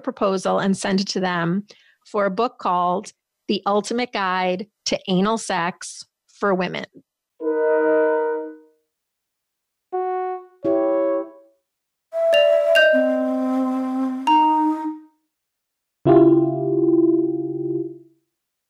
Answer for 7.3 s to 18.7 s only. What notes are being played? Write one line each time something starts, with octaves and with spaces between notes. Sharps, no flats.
D#4 A#4 B4
F#4
E4 G4 C#5
E5
D5 F7
D#5 G6 F7
C4
D#4 A#5
C#3 E4 F4 G4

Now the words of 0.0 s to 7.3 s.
a proposal and sent it to them for a book called "The Ultimate Guide to Anal Sex for Women."